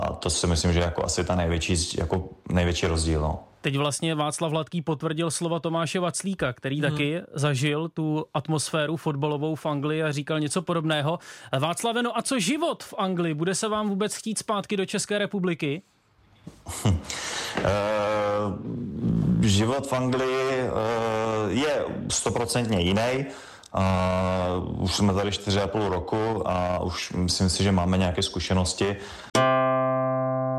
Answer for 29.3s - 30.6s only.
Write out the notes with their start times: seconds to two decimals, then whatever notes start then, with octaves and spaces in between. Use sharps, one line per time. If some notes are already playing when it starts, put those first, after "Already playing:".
29.35 C3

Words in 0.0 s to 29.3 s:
a to si myslím, že jako asi ta největší, jako největší rozdíl. No. Teď vlastně Václav Hladký potvrdil slova Tomáše Vaclíka, který hmm. taky zažil tu atmosféru fotbalovou v Anglii a říkal něco podobného. Václave, no a co život v Anglii? Bude se vám vůbec chtít zpátky do České republiky? uh, život v Anglii uh, je stoprocentně jiný. Uh, už jsme tady 4,5 roku a už myslím si, že máme nějaké zkušenosti.